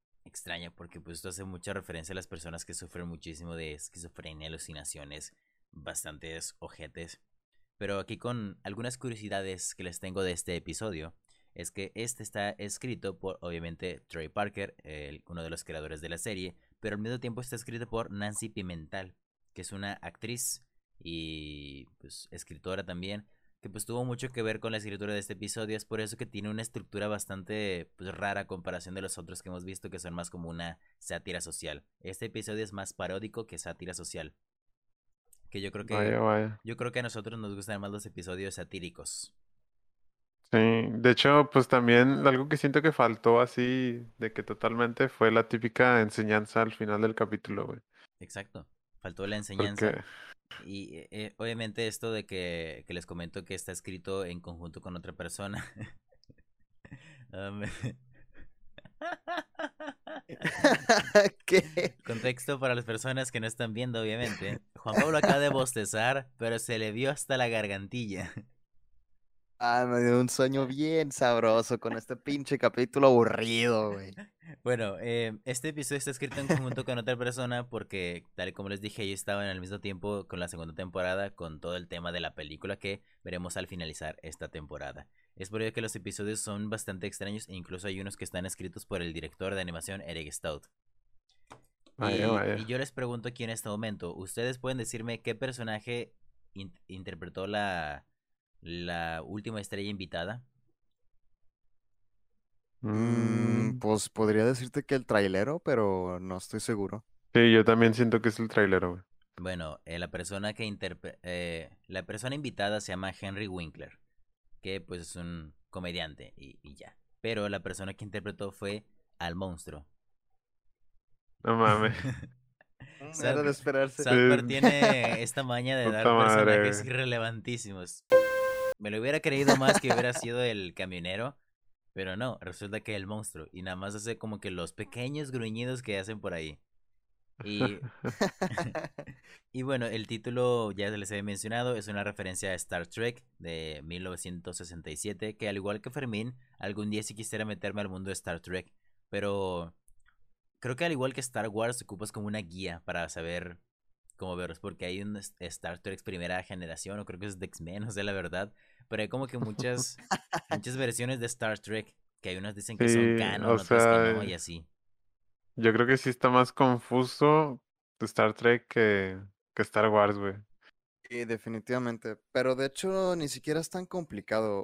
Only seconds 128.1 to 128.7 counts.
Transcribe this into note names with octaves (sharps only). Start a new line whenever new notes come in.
C5